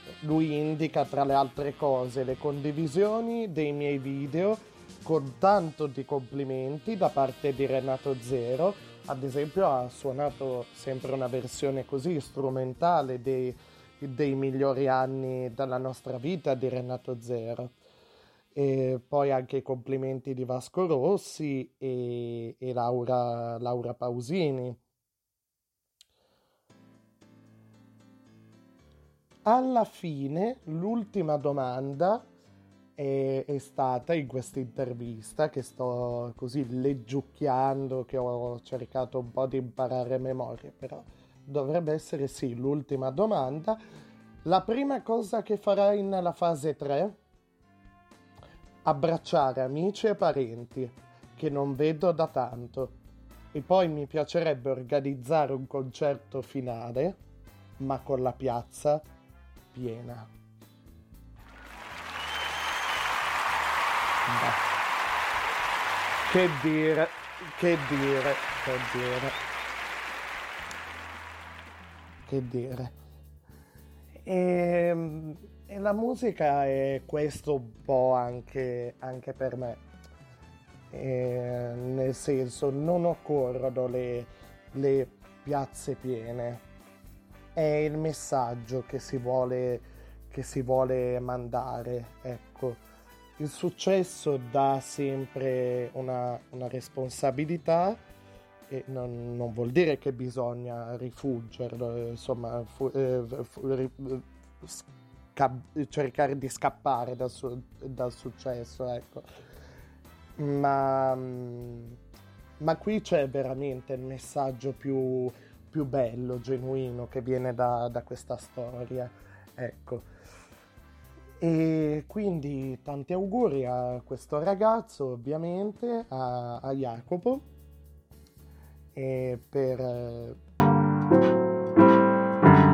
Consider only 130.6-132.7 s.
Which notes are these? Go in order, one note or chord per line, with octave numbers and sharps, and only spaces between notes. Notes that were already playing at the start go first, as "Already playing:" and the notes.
Already playing: G2 D3 G3 A#3
A2 F#3 C4
A2 G3 C4
F#2 D3 G3